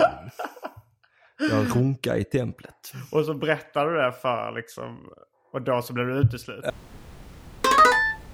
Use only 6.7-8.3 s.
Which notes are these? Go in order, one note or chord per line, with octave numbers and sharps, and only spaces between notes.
C5
C#5
D#5
B4
A5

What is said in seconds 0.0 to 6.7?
Va? Jag runkade i templet. Och så berättar du det för liksom... Och då så blev du utesluten?